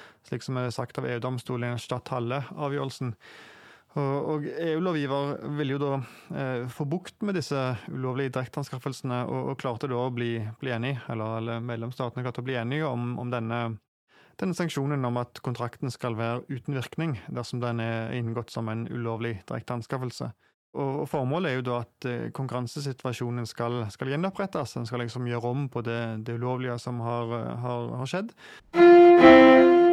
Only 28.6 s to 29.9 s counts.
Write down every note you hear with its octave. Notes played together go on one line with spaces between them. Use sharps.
F4
C4 E4
F4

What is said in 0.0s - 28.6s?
Slik som er sagt av EU-domstolen i Stadhalle-avgjørelsen. Og, EU-lovgiver ville jo da eh, få bukt med disse ulovlige direkteanskaffelsene, og, og klarte da å bli, bli enig, eller, eller medlemsstatene klarte å bli enige om, om denne denne sanksjonen om at kontrakten skal være uten virkning dersom den er inngått som en ulovlig direkte anskaffelse. Og Formålet er jo da at eh, konkurransesituasjonen skal, skal gjenopprettes. En skal liksom gjøre om på det, det ulovlige som har, har, har, skjedd.